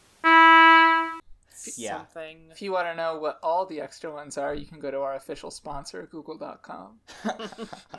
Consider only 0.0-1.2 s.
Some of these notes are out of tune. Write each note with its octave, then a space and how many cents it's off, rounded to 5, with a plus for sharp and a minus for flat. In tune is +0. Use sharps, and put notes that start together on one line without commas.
E4 -15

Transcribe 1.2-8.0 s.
Something. If you want to know what all the extra ones are, you can go to our official sponsor, Google.com.